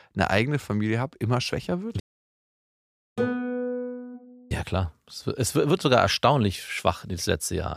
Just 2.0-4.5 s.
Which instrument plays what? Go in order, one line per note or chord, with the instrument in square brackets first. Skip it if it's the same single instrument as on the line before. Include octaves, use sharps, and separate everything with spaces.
[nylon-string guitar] B3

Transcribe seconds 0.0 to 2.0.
eine eigene Familie habe, immer schwächer wird?